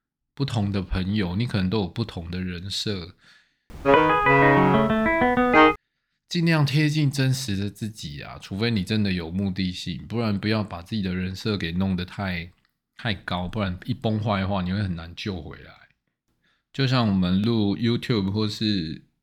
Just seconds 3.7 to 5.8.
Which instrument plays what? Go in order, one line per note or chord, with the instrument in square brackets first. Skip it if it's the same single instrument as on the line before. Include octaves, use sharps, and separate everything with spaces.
[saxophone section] C#3
[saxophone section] D#3 [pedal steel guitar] B4
[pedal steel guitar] G#4
[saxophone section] C#3 [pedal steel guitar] B4
[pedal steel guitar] D#4
F#3
A3
A3
E4
B3
B3
[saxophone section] D#3 [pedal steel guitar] G#4